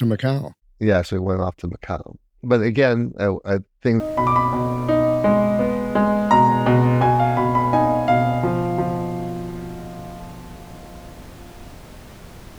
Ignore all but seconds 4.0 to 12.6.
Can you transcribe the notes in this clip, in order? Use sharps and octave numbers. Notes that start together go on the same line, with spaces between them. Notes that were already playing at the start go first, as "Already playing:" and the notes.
Already playing: D#4
B2 B5
D6
B5
B2
D#4
G#3
B3
G#3
B2 A#5
B2
B2 G#5
F5
B2 B5
B5
D#4 G#5
B2 F5
F3
F3